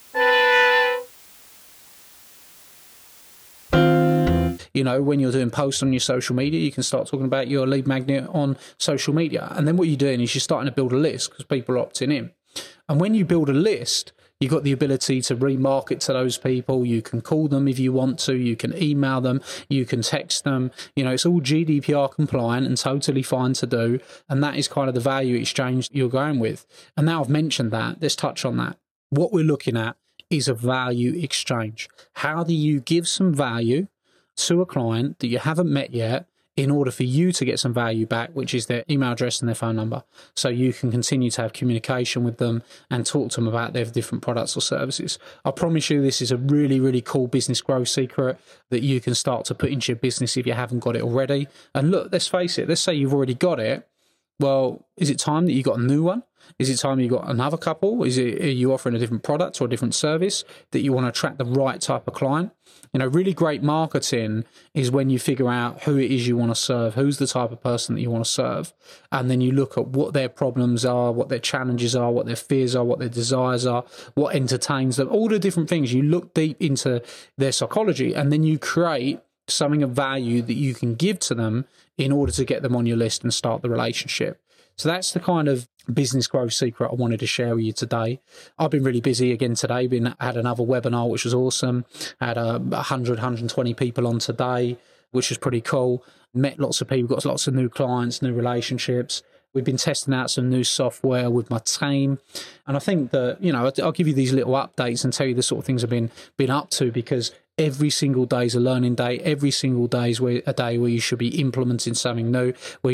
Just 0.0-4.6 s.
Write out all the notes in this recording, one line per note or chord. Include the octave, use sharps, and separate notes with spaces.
C4 B4 A5
D#3 C4 F4
E2